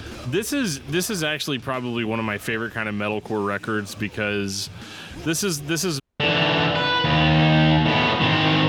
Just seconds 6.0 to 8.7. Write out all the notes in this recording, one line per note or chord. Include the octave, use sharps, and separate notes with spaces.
D3 E3
B4
D#2
A2 B3
D#3 C4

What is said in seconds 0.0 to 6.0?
this is this is actually probably one of my favorite kind of metalcore records because this is this is